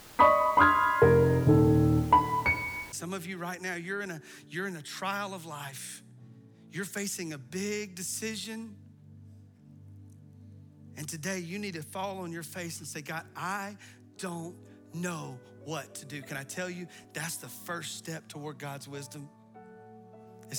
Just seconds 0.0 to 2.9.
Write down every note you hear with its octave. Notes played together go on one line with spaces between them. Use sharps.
D5 D#5 B5 C#6 D#6 B6
B5 C6 D#6 F6 G#6
F1 A#4
D#1 D#3 A4
B5
C#7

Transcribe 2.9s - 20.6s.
some of you right now, you're in a, you're in a trial of life. You're facing a big decision. And today you need to fall on your face and say, God, I don't know what to do. Can I tell you, that's the first step toward God's wisdom? Is